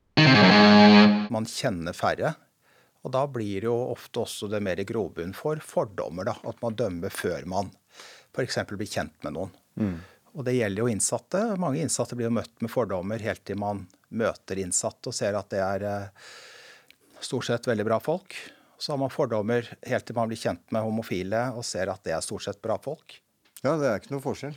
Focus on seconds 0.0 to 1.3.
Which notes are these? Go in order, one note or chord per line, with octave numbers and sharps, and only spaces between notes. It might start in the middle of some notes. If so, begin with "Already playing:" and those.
D#3
C3
G#2
F#2
G#2